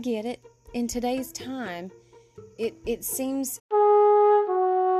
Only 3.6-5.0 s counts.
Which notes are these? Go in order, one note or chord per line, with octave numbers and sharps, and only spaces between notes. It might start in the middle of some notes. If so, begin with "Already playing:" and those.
G#4
F#4